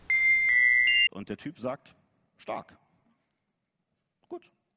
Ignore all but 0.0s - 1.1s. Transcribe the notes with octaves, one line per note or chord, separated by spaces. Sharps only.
C7
B6
F7